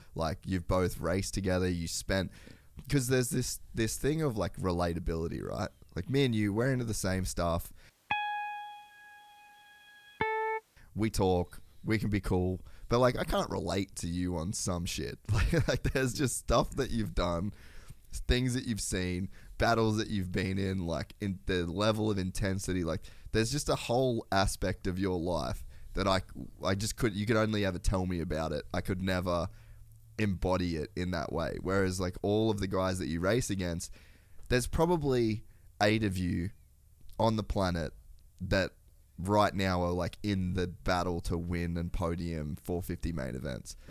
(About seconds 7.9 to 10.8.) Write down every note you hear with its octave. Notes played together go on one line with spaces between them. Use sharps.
G#5
A4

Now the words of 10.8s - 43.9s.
We talk. We can be cool, but like I can't relate to you on some shit. Like, like there's just stuff that you've done, things that you've seen, battles that you've been in, like in the level of intensity. Like there's just a whole aspect of your life that I I just could you could only ever tell me about it. I could never embody it in that way. Whereas like all of the guys that you race against, there's probably eight of you on the planet that right now are like in the battle to win and podium 450 main events.